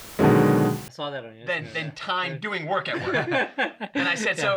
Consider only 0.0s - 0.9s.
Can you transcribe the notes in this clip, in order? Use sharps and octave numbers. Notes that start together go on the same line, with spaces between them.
B2 D3 D#3 F#3 G#3